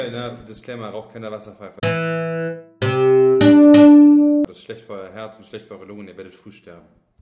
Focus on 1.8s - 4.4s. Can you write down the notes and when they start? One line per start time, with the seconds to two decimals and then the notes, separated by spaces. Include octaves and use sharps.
1.83 E3
2.82 C3
3.41 D4
3.74 D4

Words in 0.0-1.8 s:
hier, ne, Disclaimer, raucht keiner Wasserpfeife.